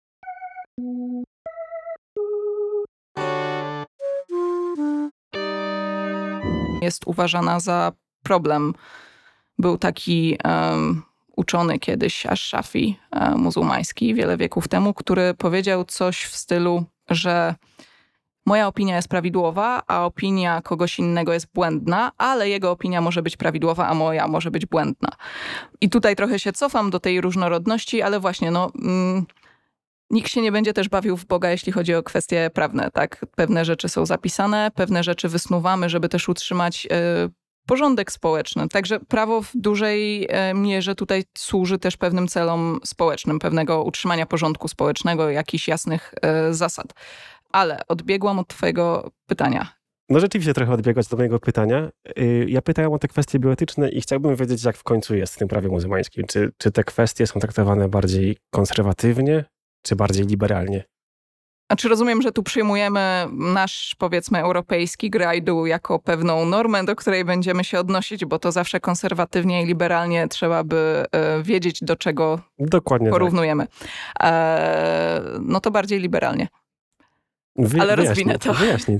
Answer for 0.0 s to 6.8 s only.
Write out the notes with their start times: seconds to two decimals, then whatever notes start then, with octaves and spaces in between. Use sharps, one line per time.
0.23 F#5
0.78 B3
1.46 E5
2.16 G#4
3.17 D3 G3 C#4 F#4 A4
4.01 C#5
4.30 F4
4.76 D4
5.35 G3 D#4 D5
6.43 A1 D#2 F3 B5